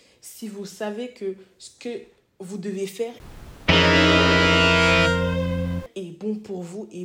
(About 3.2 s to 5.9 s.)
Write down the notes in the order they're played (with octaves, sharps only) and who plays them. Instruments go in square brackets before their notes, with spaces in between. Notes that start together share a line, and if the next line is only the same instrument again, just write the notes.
[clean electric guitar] F2 [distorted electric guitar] E3 [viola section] C#4 D#4 G#4 [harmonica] A#4
[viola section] C5